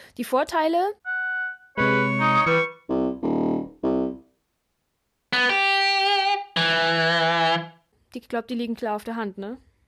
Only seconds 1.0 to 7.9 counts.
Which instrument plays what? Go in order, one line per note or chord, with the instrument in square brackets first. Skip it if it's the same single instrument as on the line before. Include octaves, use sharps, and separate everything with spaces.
[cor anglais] F#5
[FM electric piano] C3 G#3 [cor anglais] B4 [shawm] C#5
[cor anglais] D#4 [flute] D#6
[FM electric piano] E3 [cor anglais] G3 [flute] B4 [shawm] C#6
[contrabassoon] C2
D#1
C2
[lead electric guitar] B3
G4
E3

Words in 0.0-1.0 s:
Die Vorteile,